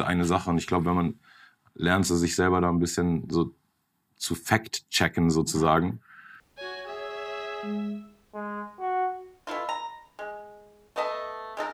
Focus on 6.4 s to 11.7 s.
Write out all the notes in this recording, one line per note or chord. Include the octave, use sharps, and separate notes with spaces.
F#4 C#5 G#5
G#4 E5
G#3
G#3
F#4
B2 A3 E4 F4
A#5
G#3
A3 B3 D#5 A5
G#3 D#4 A4 A#4